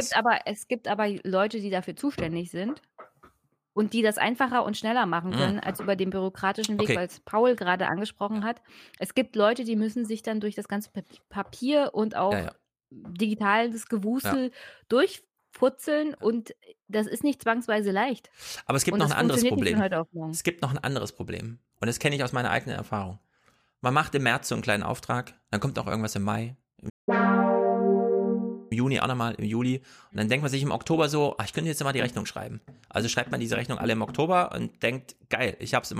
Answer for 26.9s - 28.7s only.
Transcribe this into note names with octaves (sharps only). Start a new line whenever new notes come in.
G3 A#3